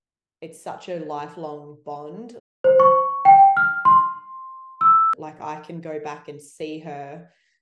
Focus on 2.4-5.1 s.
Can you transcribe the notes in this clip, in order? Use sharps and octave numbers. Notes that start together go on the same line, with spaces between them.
C5
C#6
G5
F6
C6
E6